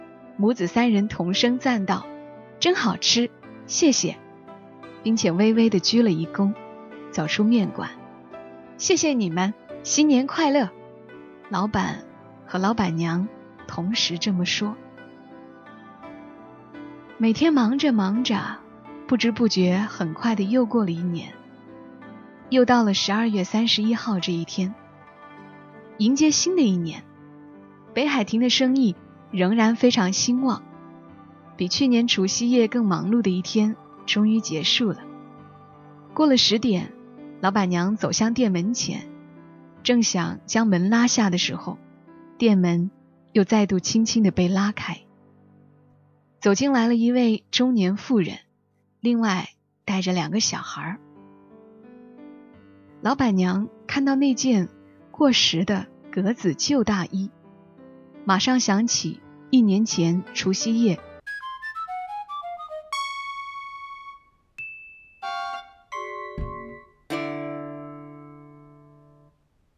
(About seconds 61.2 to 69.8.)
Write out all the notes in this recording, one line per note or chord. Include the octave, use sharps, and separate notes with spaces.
G#6
C6
A6
E6
F#5
G#5
D6
F5
D#6
D#5
C#6
E7
F5 G5 C#6
F#4 G#4 D5 C6 C#6 B6
C#3 A#3
D3 E4 D5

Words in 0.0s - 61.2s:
母子三人同声赞道：“真好吃，谢谢！”并且微微地鞠了一躬，走出面馆。谢谢你们，新年快乐！老板和老板娘同时这么说。每天忙着忙着，不知不觉很快的又过了一年，又到了十二月三十一号这一天，迎接新的一年。北海亭的生意仍然非常兴旺，比去年除夕夜更忙碌的一天终于结束了。过了十点。老板娘走向店门前，正想将门拉下的时候，店门又再度轻轻的被拉开，走进来了一位中年妇人，另外带着两个小孩。老板娘看到那件过时的格子旧大衣，马上想起一年前除夕夜